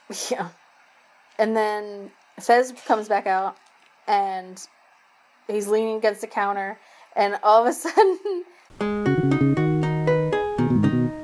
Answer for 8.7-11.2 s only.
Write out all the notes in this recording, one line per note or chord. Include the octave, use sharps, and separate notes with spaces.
G#3
C#3 F#4
D#3
C#3
D#4
C#3
D#3 F#4
D#4
B4
G#4
B2 D#3
B2
G#2
C#3 D#4
B2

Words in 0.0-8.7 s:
yeah, and then Fez comes back out, and he's leaning against the counter, and all of a sudden.